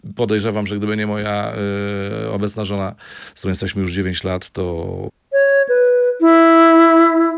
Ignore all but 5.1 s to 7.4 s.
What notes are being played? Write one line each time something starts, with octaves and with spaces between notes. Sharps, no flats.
C#5
B4
E4